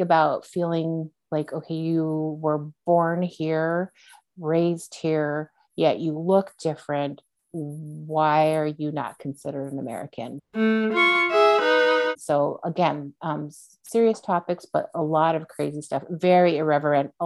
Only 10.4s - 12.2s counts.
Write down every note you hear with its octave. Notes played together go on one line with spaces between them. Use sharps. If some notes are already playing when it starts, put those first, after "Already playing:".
A3
F4 C#6
G#4 E5
D#4 B4